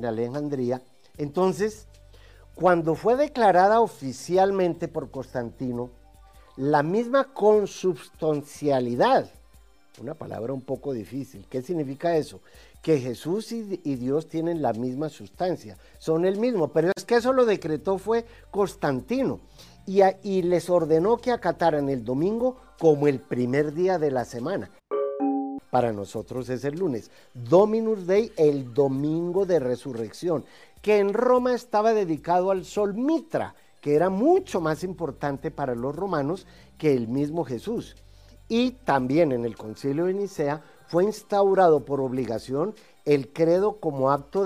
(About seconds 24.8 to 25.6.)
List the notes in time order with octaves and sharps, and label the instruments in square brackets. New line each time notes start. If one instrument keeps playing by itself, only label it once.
[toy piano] G#4 C#5
C#4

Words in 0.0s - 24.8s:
Alejandría, entonces, cuando fue declarada oficialmente por Constantino, la misma consubstancialidad, una palabra un poco difícil, ¿qué significa eso? Que Jesús y, Dios tienen la misma sustancia, son el mismo, pero es que eso lo decretó fue Constantino y, les ordenó que acataran el domingo como el primer día de la semana.